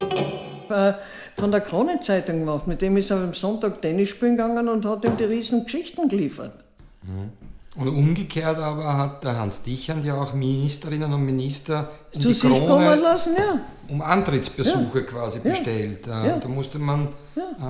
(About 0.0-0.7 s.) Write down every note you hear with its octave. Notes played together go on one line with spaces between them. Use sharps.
F#2 G4
F#4
C#3 E3 G3